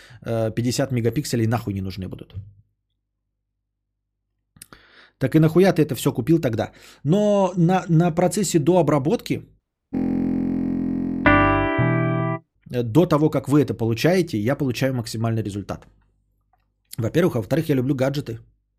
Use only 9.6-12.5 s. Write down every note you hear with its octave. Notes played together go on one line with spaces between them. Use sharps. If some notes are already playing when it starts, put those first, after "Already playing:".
F1
G1 D4 E4 G4
B2 E3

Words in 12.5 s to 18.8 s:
э, до того, как вы это получаете, я получаю максимальный результат. Во-первых, а во-вторых, я люблю гаджеты.